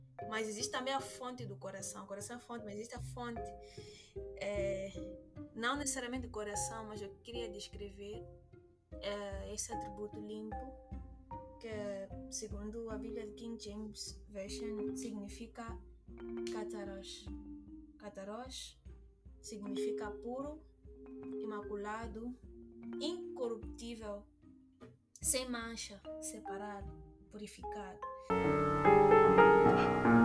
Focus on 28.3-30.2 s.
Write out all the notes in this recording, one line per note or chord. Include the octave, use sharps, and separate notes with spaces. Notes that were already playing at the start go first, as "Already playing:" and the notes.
Already playing: F#2 A4
D3
G3 G#4
A4
F#2
G#4 A#4
B1
A#2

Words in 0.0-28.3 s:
Mas existe também a fonte do coração. O coração é fonte, mas existe a fonte. É, não necessariamente do coração, mas eu queria descrever é, esse atributo limpo, que segundo a Bíblia de King James Version significa cataros. Cataros significa puro, imaculado, incorruptível, sem mancha, separado, purificado.